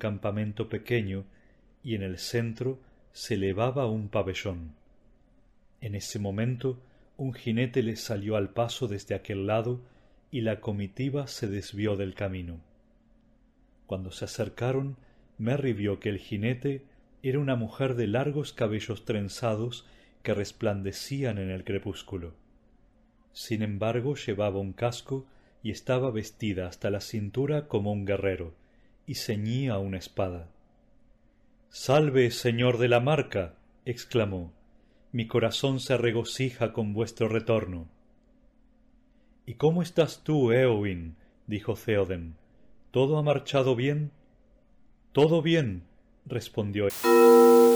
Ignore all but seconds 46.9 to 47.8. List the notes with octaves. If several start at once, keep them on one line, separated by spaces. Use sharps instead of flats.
B3 F4 A#4 G5 E6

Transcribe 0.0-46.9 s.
campamento pequeño y en el centro se elevaba un pabellón. En ese momento un jinete le salió al paso desde aquel lado y la comitiva se desvió del camino. Cuando se acercaron, Merry vio que el jinete era una mujer de largos cabellos trenzados que resplandecían en el crepúsculo. Sin embargo, llevaba un casco y estaba vestida hasta la cintura como un guerrero, y ceñía una espada. Salve, señor de la marca. exclamó. Mi corazón se regocija con vuestro retorno. ¿Y cómo estás tú, Eowyn? dijo Theoden. ¿Todo ha marchado bien? Todo bien, respondió